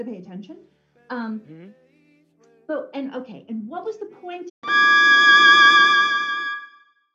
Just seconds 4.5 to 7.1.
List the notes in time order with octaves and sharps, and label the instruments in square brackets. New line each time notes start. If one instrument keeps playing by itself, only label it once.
[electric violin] D6 G#6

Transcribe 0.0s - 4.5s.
to pay attention. Um, mhm. But and okay, and what was the point